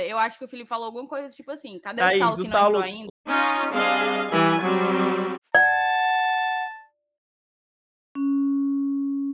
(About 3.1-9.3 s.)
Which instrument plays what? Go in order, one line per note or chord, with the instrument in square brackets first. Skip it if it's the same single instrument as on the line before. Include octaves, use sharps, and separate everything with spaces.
[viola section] C#4 D#4 F4
G3 C4 D4 G#4 D#5 F5
E3 G3 G#5
F#3 G3 C4
[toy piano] D5 [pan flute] F#5 [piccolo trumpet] A5
[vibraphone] C#4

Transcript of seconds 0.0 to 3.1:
Eu acho que o Felipe falou alguma coisa tipo assim: cadê Thaís, o Saulo o que Saulo, não entrou ainda?